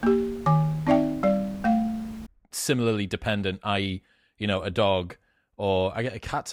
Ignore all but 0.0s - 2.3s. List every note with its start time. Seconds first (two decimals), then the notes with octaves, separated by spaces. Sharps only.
0.03 A#3 G4
0.46 D#3 G#5
0.87 C4 D#4 D5 E5 G5
1.23 G3 D5
1.64 A3 F5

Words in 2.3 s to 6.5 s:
similarly dependent, i.e., you know, a dog or I get cats.